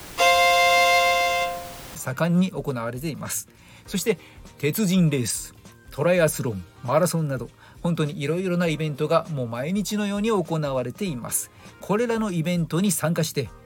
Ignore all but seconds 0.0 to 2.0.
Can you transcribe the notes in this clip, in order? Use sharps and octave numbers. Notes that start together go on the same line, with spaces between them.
C5 F5